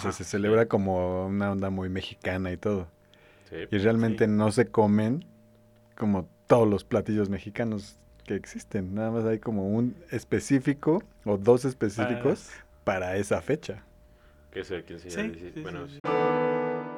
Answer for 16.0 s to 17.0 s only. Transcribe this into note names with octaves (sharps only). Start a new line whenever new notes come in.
D#3 E3 B3 D4 A4 D6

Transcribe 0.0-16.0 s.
sea, se celebra como una onda muy mexicana y todo. Sí. Y realmente no se comen como todos los platillos mexicanos que existen. Nada más hay como un específico o dos específicos para esa fecha. Que es el 15 Sí, Bueno, sí, sí.